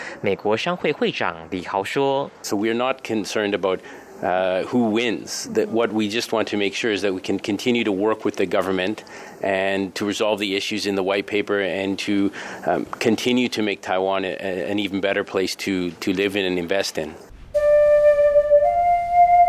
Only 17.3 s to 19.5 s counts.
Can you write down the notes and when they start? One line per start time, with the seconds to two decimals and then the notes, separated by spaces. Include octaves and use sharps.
17.54 D5
18.64 F5